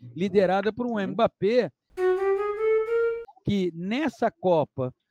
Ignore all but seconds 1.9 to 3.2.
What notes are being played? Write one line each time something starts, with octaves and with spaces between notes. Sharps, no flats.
F#4
G4
G#4
A4
A#4